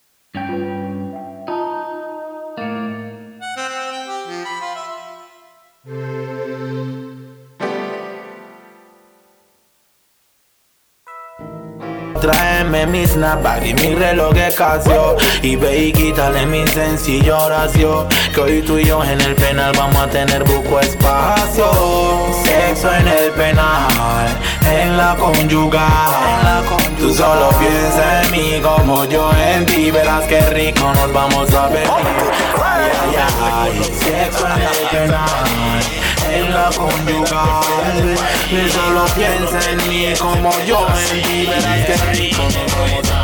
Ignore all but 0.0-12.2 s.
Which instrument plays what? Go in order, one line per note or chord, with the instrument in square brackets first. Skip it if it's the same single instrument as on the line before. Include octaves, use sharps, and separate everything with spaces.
[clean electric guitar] G2 C#4 G5
[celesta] F4 B4
E5 G5
[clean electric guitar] D#4 [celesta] F4 A5 A#5
[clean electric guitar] A2 A#3 [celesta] A6
[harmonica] F#5
C4
C4
G5
G4
F3
B5
F4
E5
[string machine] C3 A4 C5
[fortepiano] F3 G3 A3 B3 G4
[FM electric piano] B4 E5
[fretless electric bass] A1 D#3
[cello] E3 G4 [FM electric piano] C4 C#4 F4